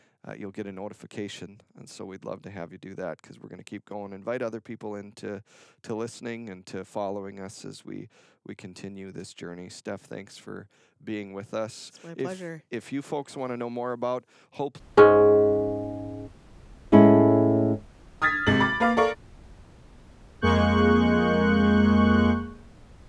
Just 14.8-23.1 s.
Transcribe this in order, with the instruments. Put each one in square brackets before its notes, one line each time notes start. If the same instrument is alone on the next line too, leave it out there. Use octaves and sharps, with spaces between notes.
[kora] G#2 G#3 C#4
[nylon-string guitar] A2 G#3 C#4 E4
[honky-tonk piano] D#6 F6 G#6 A6 B6
G#1 C3 G#3 A6 F#7
B5 D6 A6
A#3 B4 F5 D6
A4 A#4 D5 F5 C#6
[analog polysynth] F2 G#3 A#3 C#6 F#6 G6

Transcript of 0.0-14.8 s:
Uh, you'll get a notification, and so we'd love to have you do that because we're going to keep going. Invite other people into to listening and to following us as we we continue this journey. Stef, thanks for being with us. It's my If- pleasure. If you folks want to know more about Hope